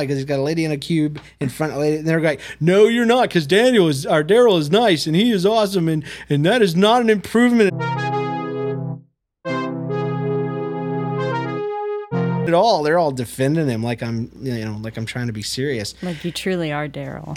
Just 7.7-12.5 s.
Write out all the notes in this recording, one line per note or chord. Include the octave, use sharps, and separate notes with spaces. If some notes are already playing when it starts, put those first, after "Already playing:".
Already playing: C3 E3
A#4
G#4
G#4
C3 E3 C5
G#4
C5
A#4
G#4
C3 F3 A#4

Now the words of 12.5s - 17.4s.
at all." They're all defending him like I'm you know like I'm trying to be serious. Like you truly are Daryl.